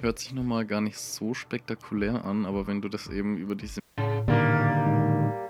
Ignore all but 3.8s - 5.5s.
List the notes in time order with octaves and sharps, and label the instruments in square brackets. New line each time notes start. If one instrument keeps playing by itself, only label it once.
[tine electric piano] A2 [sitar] C#3
[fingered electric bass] A#2 D3 D#3 [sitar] G3 A#3
[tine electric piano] A2 G#3 D#4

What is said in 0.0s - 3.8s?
Hört sich normal gar nicht so spektakulär an, aber wenn du das eben über diese